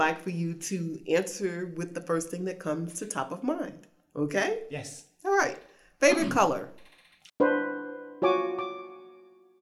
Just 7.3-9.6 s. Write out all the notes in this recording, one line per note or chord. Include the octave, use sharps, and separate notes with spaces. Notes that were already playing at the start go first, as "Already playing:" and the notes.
D4 B4 C5
F4 F#4 C#5 G#5 D6
D6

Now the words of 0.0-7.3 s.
like for you to answer with the first thing that comes to top of mind. Okay? Yes. All right. Favorite color?